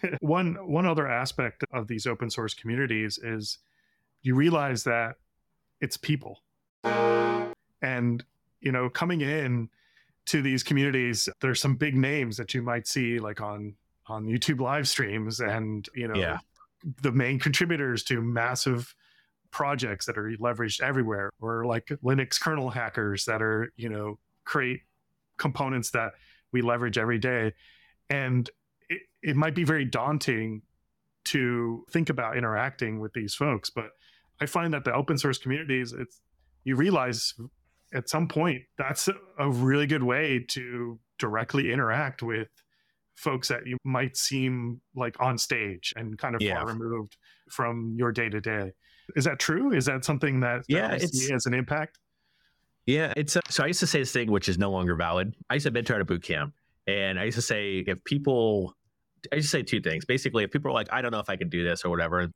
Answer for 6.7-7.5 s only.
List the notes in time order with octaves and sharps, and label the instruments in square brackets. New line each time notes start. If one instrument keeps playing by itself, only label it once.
[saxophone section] A#2 G#3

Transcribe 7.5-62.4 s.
And you know, coming in to these communities, there's some big names that you might see like on on YouTube live streams and, you know, yeah. the main contributors to massive projects that are leveraged everywhere or like linux kernel hackers that are you know create components that we leverage every day and it, it might be very daunting to think about interacting with these folks but i find that the open source communities it's you realize at some point that's a really good way to directly interact with folks that you might seem like on stage and kind of yeah. far removed from your day to day. Is that true? Is that something that yeah, it's, as an impact? Yeah, it's uh, so I used to say this thing which is no longer valid. I used to mentor at a boot camp, and I used to say if people, I used to say two things. Basically, if people are like, I don't know if I can do this or whatever,